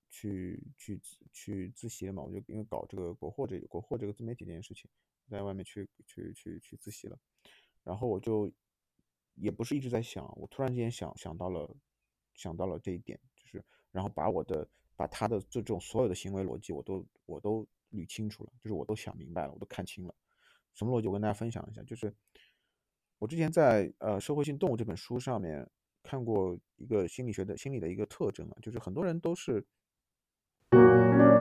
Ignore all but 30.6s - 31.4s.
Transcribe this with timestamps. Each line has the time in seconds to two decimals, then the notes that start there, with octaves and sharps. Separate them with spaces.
30.72 A#2 F#3 A#3 F#4
31.12 C#4
31.19 D4